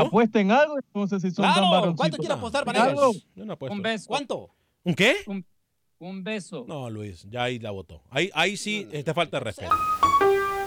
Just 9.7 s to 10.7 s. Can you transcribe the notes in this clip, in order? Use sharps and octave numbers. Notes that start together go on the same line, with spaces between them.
D#6
C#6
G4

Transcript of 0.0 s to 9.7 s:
Apuesten algo, entonces si son Claro, tan varoncitos. ¿cuánto quiere apostar. Vanegas? Yo no apuesto. Un beso. ¿Cuánto? ¿Un qué? Un, un beso. No, Luis, ya ahí la votó. Ahí, ahí sí te falta de respeto.